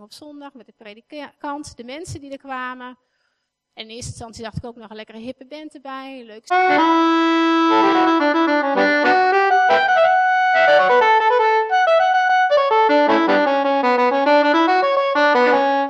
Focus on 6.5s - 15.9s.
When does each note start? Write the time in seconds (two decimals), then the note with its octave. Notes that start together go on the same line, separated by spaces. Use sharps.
6.51 F#4
6.69 D4
6.78 E4
7.71 A4
7.82 G4
7.94 F#4
8.06 E4
8.20 D4
8.34 E4
8.47 D4
8.62 C#4
8.76 G3 B3 D4
9.04 B3 D4 F#4
9.32 G4
9.51 F#5
9.69 B4 E5 G5
9.88 F#5
9.97 E5
10.04 F#5
10.55 E5
10.67 D5
10.79 C#5
10.89 B4
11.01 A4
11.20 A4
11.30 B4
11.39 A4
11.72 F#5
11.87 E5
12.00 F#5
12.14 F#5
12.29 F#5
12.51 D5
12.57 C#5
12.71 A4
12.89 D4
13.08 A3 C#4 E4
13.28 G3 B3 D4
13.46 C#4
13.64 C#4
13.83 B3
13.98 B3
14.11 C#4
14.26 D4
14.43 D4
14.54 E4
14.68 F#4
14.82 C#5
14.97 C#5
15.15 D4
15.35 B3
15.46 D4
15.52 C#4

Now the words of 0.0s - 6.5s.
op zondag met de predikant, de mensen die er kwamen. En in eerste instantie dacht ik ook nog een lekkere hippe band erbij, een leuke